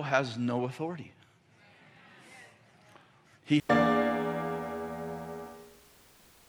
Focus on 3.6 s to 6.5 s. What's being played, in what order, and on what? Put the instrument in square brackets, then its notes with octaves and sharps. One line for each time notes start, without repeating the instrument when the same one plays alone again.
[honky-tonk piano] E2 A#3 D4 D5 F5 A6